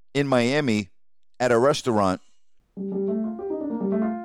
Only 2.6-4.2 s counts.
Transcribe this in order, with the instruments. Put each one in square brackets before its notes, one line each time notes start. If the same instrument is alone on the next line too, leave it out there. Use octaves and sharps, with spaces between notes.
[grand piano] G3
G3
A3
F4
G4
D#4
D4
A#3
G3
A3
F4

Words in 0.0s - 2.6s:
in Miami at a restaurant,